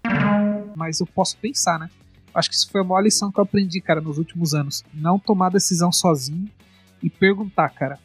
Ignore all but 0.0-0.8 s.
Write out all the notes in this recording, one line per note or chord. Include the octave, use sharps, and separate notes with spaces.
A#3
G3
D3
G#3